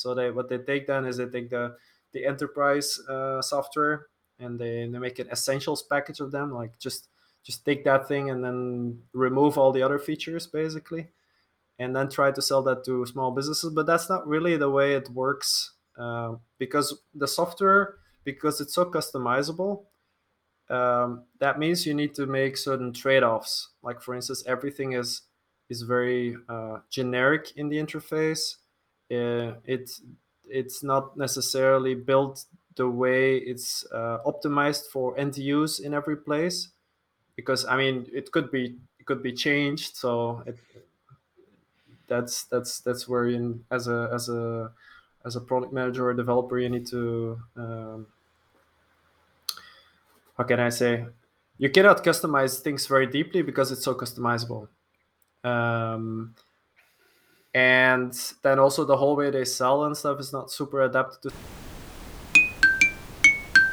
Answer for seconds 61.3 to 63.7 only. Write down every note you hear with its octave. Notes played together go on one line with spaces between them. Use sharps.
D#7
G6
D7
C#7
G6